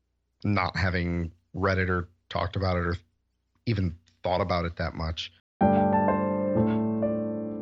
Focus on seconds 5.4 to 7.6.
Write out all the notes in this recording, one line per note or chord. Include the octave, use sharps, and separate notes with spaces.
G2 D3 A3 D4 G5
G5
A5
C5
A2 A3 D4
D5